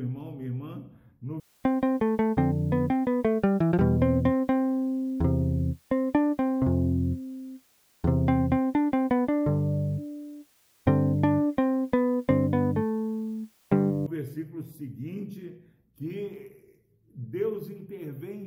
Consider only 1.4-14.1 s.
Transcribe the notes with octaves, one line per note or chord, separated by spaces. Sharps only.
C4
C4
A3
A3
F2 D3 C4
B3
C4
B3
A3
G3
E3
F3
E2 B2 G3
C4
C4
C4
E2 C3
C4
D4
C4
F2 C3
E2 C3
C4
C4
D4
C4
B3
D4
G2 D3
G2 D3 C4
D4
C4
B3
G2 D3 C4
B3
A3
G2 D3 G3